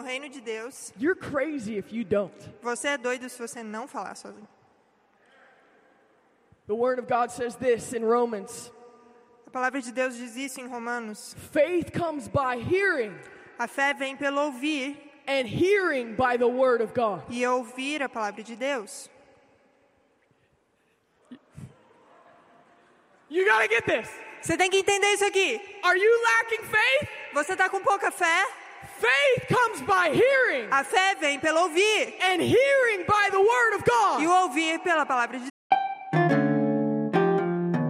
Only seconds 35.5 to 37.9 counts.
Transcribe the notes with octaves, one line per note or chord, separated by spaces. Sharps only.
G5
D#3 E3 F4
D3 A3 C#4
F3 D#4 G4
F3
D#2 B2